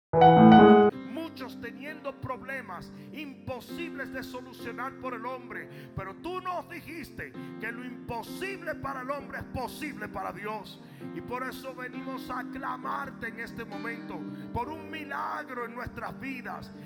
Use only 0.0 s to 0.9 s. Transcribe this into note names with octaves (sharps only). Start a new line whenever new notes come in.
E3
F#5
A2
F#5
G#3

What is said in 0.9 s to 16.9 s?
muchos teniendo problemas imposibles de solucionar por el hombre, pero tú nos dijiste que lo imposible para el hombre es posible para Dios. Y por eso venimos a clamarte en este momento por un milagro en nuestras vidas.